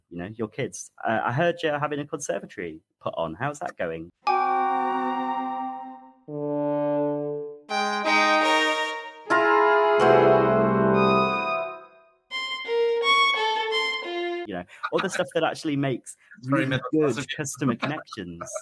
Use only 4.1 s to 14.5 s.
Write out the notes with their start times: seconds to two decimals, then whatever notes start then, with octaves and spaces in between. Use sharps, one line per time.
4.27 C4 F#4 G5 G#5 A#5 D6
6.29 D3
7.70 G#3 G5
8.05 G#3 D#4 G5
8.43 A#4 C#5
9.30 E4 F4 G#4 A#5
10.00 C2 E3 G3 A3 F#4 C5
10.97 D#6
12.32 C6
12.65 A#4
13.03 C#6
13.36 A4
13.72 C6
14.05 F4